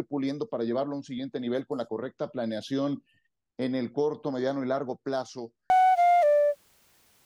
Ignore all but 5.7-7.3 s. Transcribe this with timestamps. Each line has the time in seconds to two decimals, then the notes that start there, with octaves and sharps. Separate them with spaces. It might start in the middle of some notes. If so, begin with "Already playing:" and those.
Already playing: F#5
5.97 F5
6.23 D5